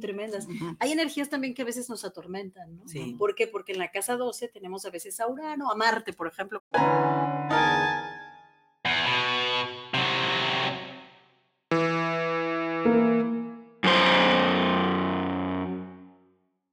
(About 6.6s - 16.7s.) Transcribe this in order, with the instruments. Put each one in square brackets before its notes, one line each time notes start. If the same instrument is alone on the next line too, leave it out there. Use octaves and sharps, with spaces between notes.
[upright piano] D3 B4 [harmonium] E3 C#4 [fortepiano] G#5 A#5
[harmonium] E2 [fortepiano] D#4 A#4 [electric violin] G#5 A5
[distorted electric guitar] E2
B2
C3 F#3
[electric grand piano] E3
[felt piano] A#3
[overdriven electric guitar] F#2 C5